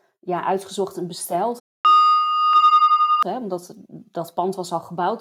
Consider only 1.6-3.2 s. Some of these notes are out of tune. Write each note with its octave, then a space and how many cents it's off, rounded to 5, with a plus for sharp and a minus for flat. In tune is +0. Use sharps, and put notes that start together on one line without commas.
D#6 -15
D#6 -30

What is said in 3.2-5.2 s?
Hè, omdat dat pand was al gebouwd,